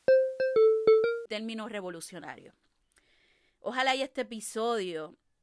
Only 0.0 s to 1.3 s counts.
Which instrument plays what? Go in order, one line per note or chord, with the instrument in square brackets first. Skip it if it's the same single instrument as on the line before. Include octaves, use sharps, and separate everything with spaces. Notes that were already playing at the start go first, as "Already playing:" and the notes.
[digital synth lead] C5
C5
A4
A4
A#4